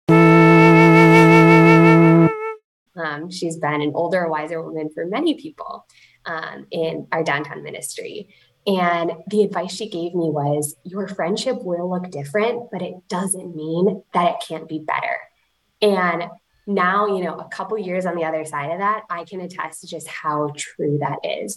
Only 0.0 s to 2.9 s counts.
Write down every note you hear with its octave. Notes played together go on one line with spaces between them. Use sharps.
E3 A4